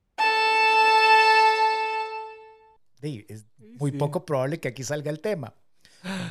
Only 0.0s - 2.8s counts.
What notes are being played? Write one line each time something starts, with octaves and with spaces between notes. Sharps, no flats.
A4 A5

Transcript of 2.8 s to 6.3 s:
es muy poco probable que aquí salga el tema.